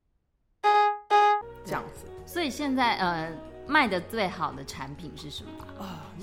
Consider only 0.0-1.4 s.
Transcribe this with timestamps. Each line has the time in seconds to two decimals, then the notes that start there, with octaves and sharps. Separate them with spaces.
0.64 G#4
1.11 G#4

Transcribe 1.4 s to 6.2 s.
这样子，所以现在呃卖的最好的产品是什么啊？